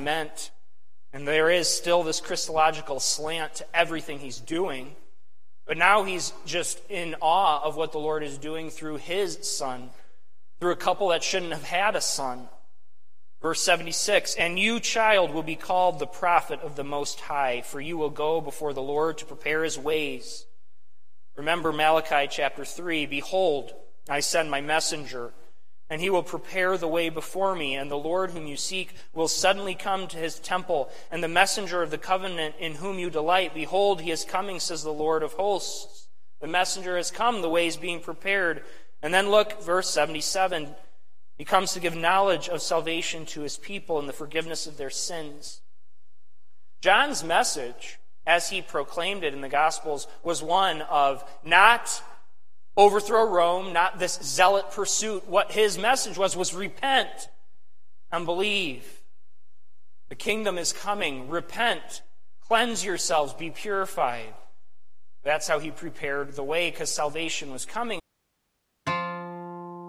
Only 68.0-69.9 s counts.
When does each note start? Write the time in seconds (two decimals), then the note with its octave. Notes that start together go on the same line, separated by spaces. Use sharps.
68.87 F3 F4